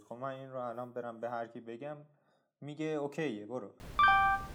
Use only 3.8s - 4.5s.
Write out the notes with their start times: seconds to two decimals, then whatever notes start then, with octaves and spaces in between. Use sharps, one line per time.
3.99 D6
4.03 G6
4.08 G5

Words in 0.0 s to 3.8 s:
خب من این رو الان برم به هر کی بگم میگه okay ه برو.